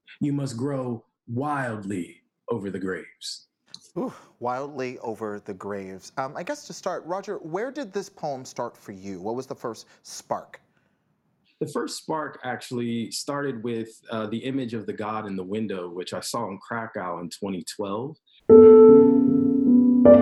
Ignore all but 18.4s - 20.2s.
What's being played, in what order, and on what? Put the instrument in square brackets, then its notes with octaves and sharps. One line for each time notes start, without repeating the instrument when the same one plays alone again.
[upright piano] B3 [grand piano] A4
[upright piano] C#3
C#3
B3
[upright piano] A3 [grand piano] D5